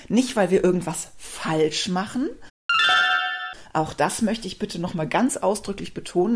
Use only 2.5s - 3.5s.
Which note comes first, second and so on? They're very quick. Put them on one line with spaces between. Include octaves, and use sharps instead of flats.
F6 E6 A6 G6 F#5